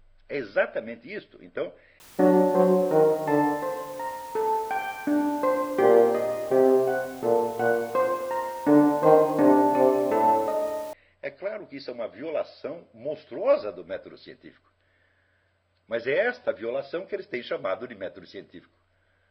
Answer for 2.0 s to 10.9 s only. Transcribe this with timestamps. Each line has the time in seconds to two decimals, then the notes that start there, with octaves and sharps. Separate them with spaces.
2.19 F#3 D4
2.54 F#3 C5
2.91 D#3 A#4
3.27 D3 A5
3.62 C5
4.00 A#5
4.35 A4
4.71 G5
5.07 D4
5.43 C5
5.79 A#2 G4
6.15 D#5
6.51 C3 G4
6.87 F#5
7.23 A#2 A4
7.60 A#2 F#5
7.95 C5
8.31 A#5
8.67 D3 D4
9.03 D#3 C5
9.39 C3 D4
9.75 C3 D5
10.11 A2 A4
10.48 D#5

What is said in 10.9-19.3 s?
é claro que isso é uma violação monstruosa do método científico. Mas é esta violação que eles têm chamado de método científico.